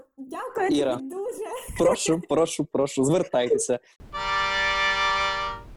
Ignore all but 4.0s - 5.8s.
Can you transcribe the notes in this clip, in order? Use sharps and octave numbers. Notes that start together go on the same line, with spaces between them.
G3 A#4 D5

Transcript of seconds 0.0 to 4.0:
дякую Іра. тобі дуже. Прошу, прошу, прошу, звертайтеся.